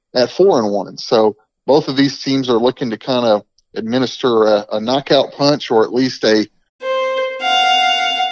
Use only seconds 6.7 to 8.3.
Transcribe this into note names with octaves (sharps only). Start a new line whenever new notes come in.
C5
F5 F#5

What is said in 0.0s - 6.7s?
at four and one. So both of these teams are looking to kind of administer a, a knockout punch or at least a